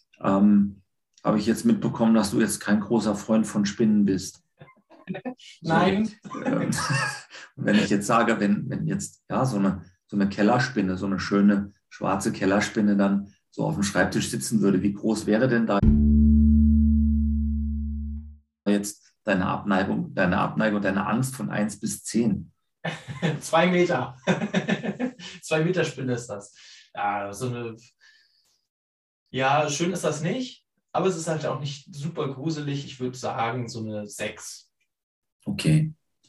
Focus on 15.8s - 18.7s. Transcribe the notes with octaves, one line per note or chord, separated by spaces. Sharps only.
D2 A3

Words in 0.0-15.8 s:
ähm, habe ich jetzt mitbekommen, dass du jetzt kein großer Freund von Spinnen bist. Nein. So, ähm, wenn ich jetzt sage, wenn, wenn jetzt ja, so, eine, so eine Kellerspinne, so eine schöne schwarze Kellerspinne dann so auf dem Schreibtisch sitzen würde, wie groß wäre denn da